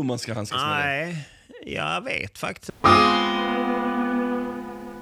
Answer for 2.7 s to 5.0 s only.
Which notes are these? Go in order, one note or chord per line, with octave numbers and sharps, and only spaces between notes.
G#3 B3 C4 F4 D6 D#6